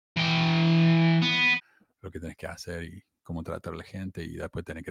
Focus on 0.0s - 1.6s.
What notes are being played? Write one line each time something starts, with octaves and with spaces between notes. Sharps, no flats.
E3 G5
B3